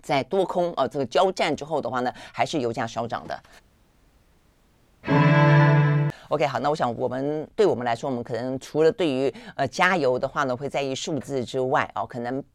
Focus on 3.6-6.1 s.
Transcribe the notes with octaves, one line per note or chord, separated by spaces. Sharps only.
D3 E3 D4 E4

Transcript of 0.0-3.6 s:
在多空啊这个交战之后的话呢，还是油价稍涨的。